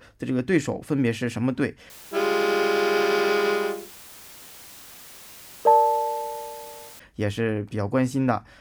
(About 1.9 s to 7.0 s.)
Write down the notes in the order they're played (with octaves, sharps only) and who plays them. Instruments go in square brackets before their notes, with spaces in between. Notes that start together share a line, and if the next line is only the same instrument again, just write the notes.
[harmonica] G3 G#3 F4
[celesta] A#4 D5 A5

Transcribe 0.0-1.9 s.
的这个对手分别是什么队，